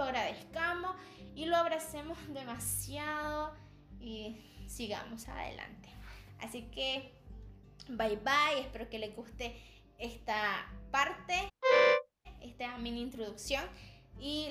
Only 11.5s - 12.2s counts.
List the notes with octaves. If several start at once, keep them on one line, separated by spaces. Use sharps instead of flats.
B4 C5 D5